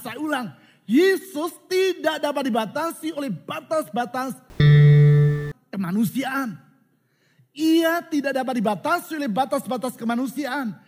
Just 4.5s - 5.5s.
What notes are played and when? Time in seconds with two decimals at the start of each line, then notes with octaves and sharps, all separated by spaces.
4.60 D3